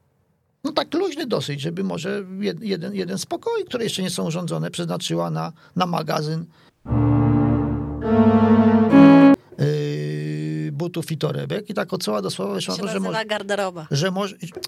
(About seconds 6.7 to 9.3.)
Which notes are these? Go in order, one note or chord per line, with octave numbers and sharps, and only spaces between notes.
D2 A#2
G#2 A3 A#3
E3 G#3 C#4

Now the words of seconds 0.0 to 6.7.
no tak luźny dosyć, żeby może jeden, jeden spokój, które jeszcze nie są urządzone, przeznaczyła na, na magazyn